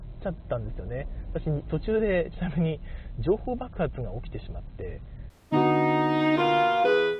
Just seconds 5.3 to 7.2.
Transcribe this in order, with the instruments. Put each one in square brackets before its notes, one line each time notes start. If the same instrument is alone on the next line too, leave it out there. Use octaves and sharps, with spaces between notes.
[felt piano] D3 B3 F#4 [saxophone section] D#4
[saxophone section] B2 A#3 F4
[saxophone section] E2 B3 B4 [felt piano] G#4